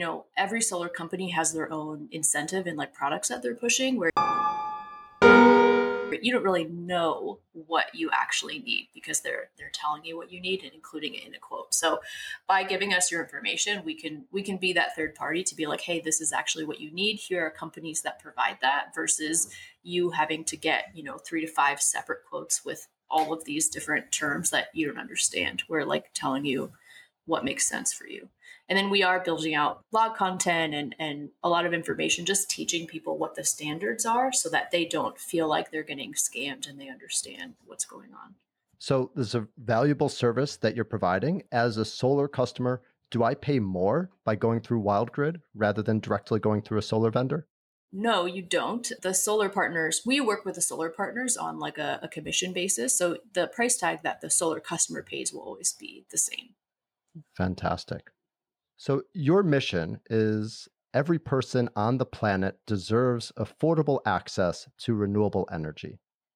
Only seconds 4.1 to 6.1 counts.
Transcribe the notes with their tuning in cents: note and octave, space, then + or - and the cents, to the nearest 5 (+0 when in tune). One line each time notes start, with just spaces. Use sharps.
G#5 +45 D6 +15
G#3 -30 B3 -20 A#4 +0